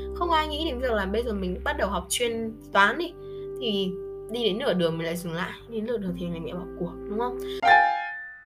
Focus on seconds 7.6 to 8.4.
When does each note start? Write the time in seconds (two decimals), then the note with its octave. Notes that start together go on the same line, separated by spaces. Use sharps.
7.62 F5
7.65 G5
7.68 A6
7.70 G#5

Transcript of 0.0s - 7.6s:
Không ai nghĩ đến việc là bây giờ mình bắt đầu học chuyên toán đi. Thì đi đến nửa đường mình lại dừng lại. Đến nửa đường thì mình lại bỏ cuộc, đúng không?